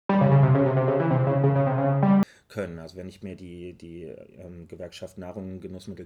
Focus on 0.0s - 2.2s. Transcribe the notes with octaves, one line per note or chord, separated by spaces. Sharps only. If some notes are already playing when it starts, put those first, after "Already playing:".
G3
C#3
C#3
C3
C#3
C3
C3
C#3
E3
C3
C#3
C#3
C#3
C3
C#3
G3